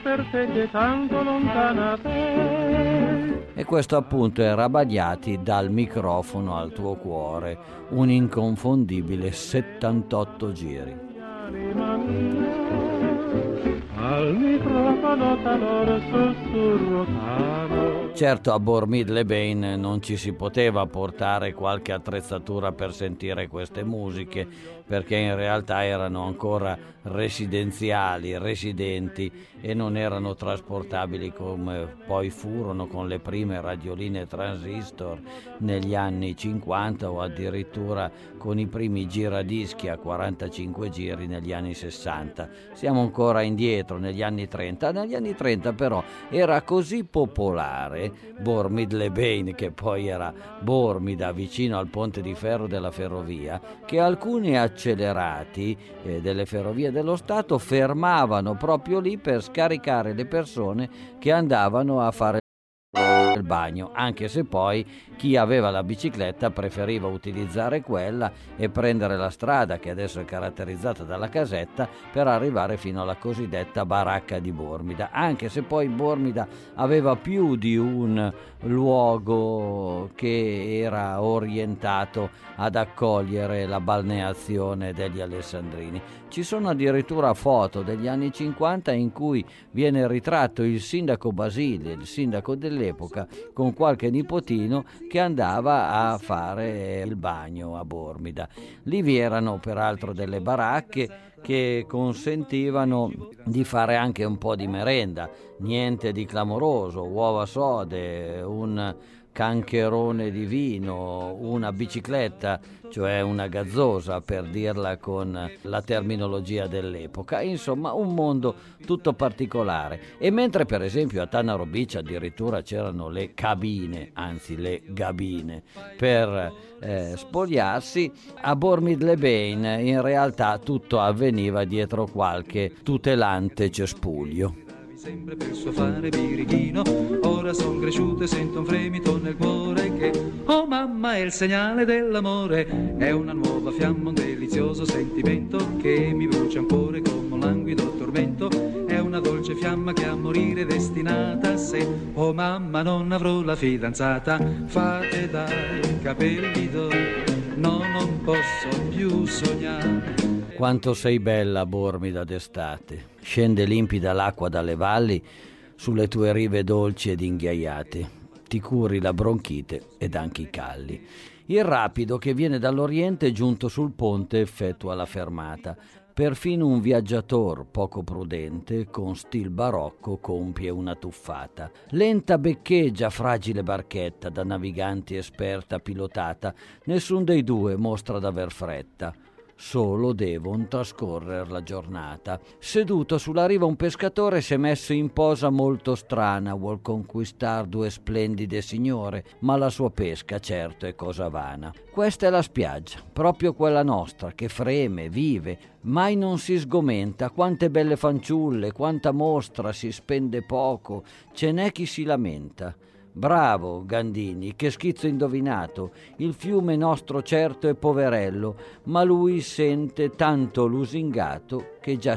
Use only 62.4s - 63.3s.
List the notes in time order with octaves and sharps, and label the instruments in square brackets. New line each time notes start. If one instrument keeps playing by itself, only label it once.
[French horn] G2 [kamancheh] F#5